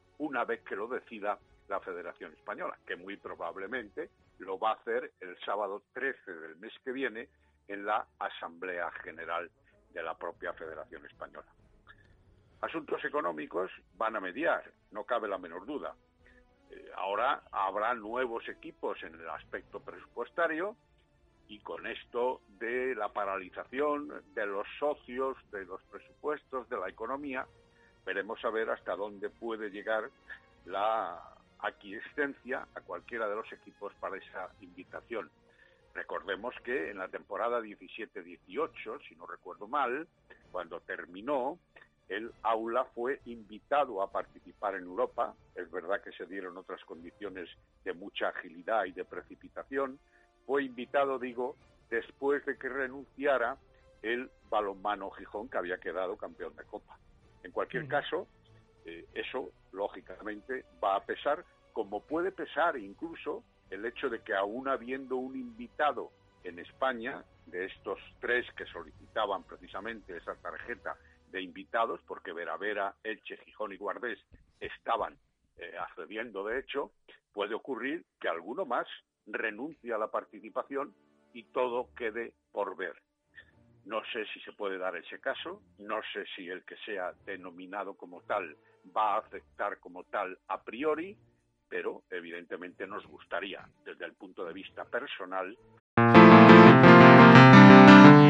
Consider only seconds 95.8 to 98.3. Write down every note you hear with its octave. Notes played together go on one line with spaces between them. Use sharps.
A#2
F3 A3 E4
A#2
F3 A3 E4
C3
F3 A#3 F4
C3
F3 A#3 F4
C3
G3 D4
C3
G3 D4
D3